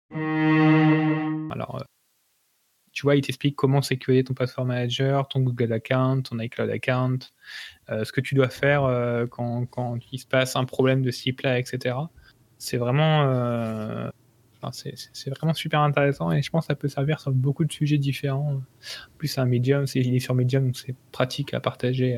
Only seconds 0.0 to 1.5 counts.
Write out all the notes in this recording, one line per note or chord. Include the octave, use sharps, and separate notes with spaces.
D#3